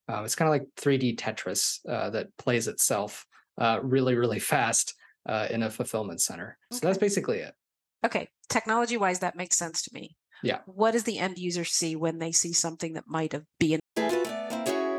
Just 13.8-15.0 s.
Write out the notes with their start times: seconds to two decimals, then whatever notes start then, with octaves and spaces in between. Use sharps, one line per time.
13.96 E3 G3 A3 G#4 A4 B4
14.09 F4 F#4 A4 B4
14.24 A3 B3 D5
14.50 A#3 C4 E4
14.66 C#4 D4 E4 F#4 G#4 C#5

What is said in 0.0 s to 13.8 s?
Uh, it's kind of like 3D Tetris uh, that plays itself uh, really, really fast in a fulfillment center. Okay. So that's basically it. Okay. Technology wise, that makes sense to me. Yeah. What does the end user see when they see something that might have be in